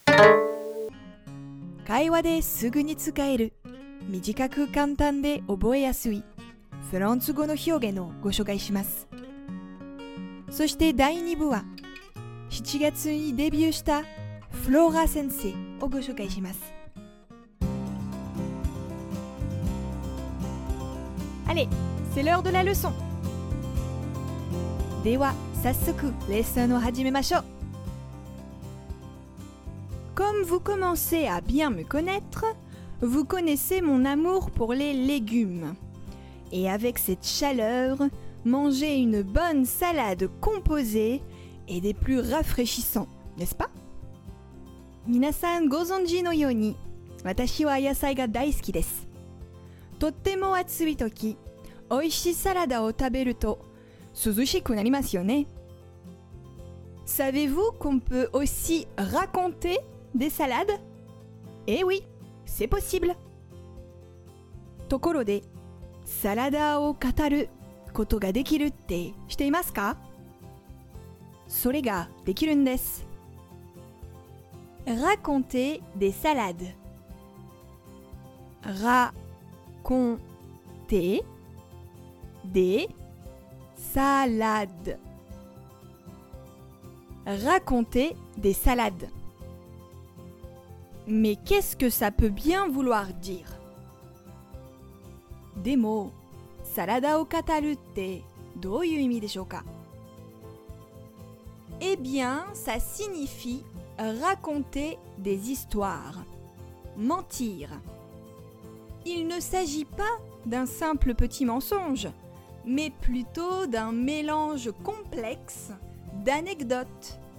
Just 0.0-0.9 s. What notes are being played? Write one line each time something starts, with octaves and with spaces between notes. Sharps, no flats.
D4
A#4
G#3
A3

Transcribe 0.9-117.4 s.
会話ですぐに使える、短く簡単で覚えやすいフランス語の表現をご紹介します。そして第2部は 7月にデビューした フローラ先生をご紹介します。Allez, c'est l'heure de la leçon! では、早速レッスンを始めましょう Comme vous commencez à bien me connaître, vous connaissez mon amour pour les légumes. Et avec cette chaleur, manger une bonne salade composée est des plus rafraîchissants, n'est-ce pas 皆さんご存知のように、私は野菜が大好きです。とっても暑い時、美味しいサラダを食べると涼しくなりますよね。Savez-vous qu'on peut aussi raconter des salades? Eh oui, c'est possible. ところで、サラダを語ることができるってしていますか？それができるんです。Raconter des salades. Raconter des salades. Raconter des salades. Mais qu'est-ce que ça peut bien vouloir dire? Des mots. Salada o katarute. Eh bien, ça signifie raconter des histoires, mentir. Il ne s'agit pas d'un simple petit mensonge, mais plutôt d'un mélange complexe d'anecdotes,